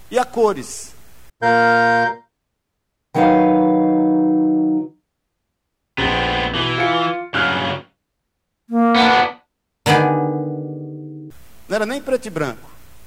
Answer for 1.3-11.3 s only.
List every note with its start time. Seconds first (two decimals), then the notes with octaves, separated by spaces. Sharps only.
1.42 A#2 A#4 F5 G6
3.14 D#3 F#3 D#4 B4 F5
5.98 A#1 F2 B3 C4
6.55 B2 E3
6.78 F4 C#7
7.34 G2 C#3 F#3 F6 F#6
8.70 A#3
8.95 B3 D4
9.86 D3 D#3 B3 G4 G#4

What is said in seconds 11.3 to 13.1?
Não era nem preto e branco.